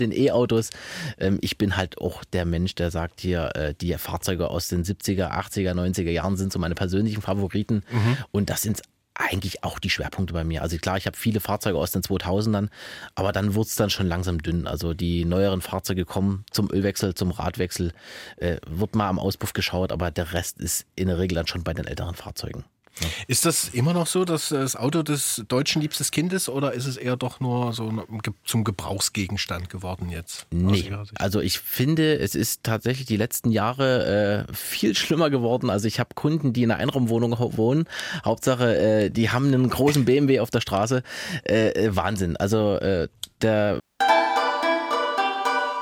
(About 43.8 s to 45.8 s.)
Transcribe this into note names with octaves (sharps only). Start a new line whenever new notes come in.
G5
E4 A5
B4 D5
E4
B4 D5
G4
B4 D5